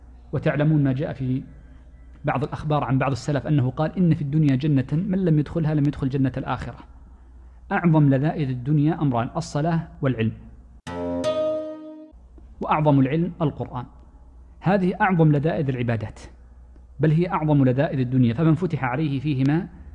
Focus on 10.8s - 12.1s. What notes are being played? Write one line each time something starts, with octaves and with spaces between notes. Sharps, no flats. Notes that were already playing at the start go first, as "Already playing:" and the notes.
F2
D#4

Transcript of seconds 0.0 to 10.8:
وتعلمون ما جاء في بعض الأخبار عن بعض السلف أنه قال إن في الدنيا جنة من لم يدخلها لم يدخل جنة الآخرة. أعظم لذائذ الدنيا أمران الصلاة والعلم.